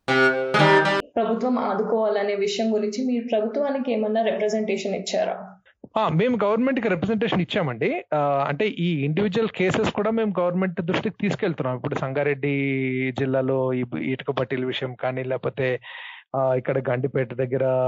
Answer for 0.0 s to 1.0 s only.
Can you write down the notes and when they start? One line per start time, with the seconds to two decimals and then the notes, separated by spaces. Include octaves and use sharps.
0.08 C3
0.54 G#3
0.59 D#3 G3
0.85 G3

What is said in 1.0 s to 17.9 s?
ప్రభుత్వం ఆదుకోవాలనే విషయం గురించి మీరు ప్రభుత్వానికి ఏమన్నా రిప్రజెంటేషన్ ఇచ్చారా? మేము గవర్నమెంట్కి రిప్రజెంటేషన్ ఇచ్చామండి. అంటే ఈ ఇండివిజువల్ కేసెస్ కూడా మేము గవర్నమెంట్ దృష్టికి తీసుకెళ్తున్నాం. ఇప్పుడు సంగారెడ్డి జిల్లాలో ఈ ఇటుక బట్టీల విషయం కానీ లేకపోతే ఇక్కడ గండిపేట దగ్గర